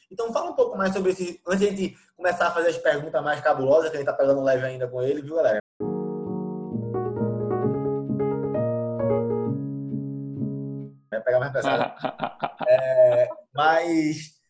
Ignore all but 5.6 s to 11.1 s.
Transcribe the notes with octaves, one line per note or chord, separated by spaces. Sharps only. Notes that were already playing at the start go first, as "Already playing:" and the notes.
D#3 F#3 A#3 G#4
D#3 F#3 A#3
A#2 G#3
A#4
F#4
G#4
A#2 G#3 A#4
A#4
G#4
F#4
C#3 G#3 G#4
G#4
G#4
C#3 G#3
G#4
A#4
G#4
A#2 A#3 D#5
A#2 A#3 C#5
G#4
A#4
G#4
C#3 G#3
C#3 G#3
C#3 G#3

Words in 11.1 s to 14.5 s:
Vai pegar mais pesado. é, mas